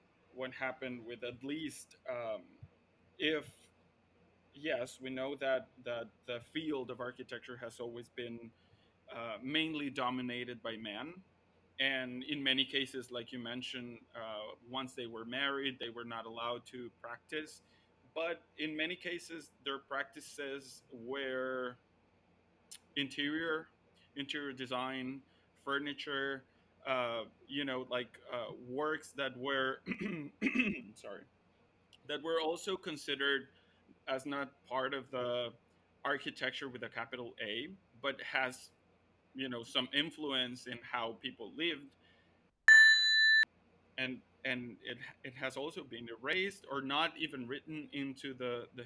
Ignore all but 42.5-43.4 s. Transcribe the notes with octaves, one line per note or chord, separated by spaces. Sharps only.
A6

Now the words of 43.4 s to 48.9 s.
and and it it has also been erased or not even written into the the